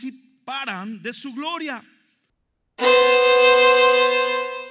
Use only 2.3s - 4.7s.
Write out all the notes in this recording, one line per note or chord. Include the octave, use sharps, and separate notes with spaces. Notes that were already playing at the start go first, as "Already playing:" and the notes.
B3 C5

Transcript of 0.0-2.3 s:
participarán de su gloria.